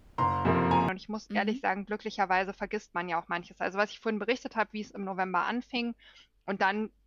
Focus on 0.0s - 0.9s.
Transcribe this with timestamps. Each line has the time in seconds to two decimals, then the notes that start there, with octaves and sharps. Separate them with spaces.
0.18 F#1 A#5 C6
0.45 F2 C3 F3 A#3
0.71 G#5 A#5